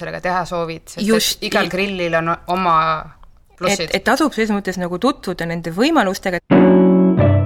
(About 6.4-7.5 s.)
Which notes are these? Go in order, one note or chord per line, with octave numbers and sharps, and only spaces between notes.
F#3 A#3 C#4 D4 E4 F#4
C2 G2 D5 E5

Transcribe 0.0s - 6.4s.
sellega teha soovid, sest Just, igal grillil on oma et, et tasub selles mõttes nagu tutvuda nende võimalustega,